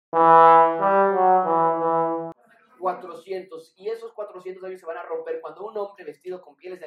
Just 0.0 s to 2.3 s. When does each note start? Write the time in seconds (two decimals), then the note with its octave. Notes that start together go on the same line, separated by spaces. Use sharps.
0.14 E3
0.80 G3
1.12 F#3
1.45 E3
1.79 E3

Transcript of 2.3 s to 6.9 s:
400. Y esos 400 años se van a romper cuando un hombre vestido con pieles de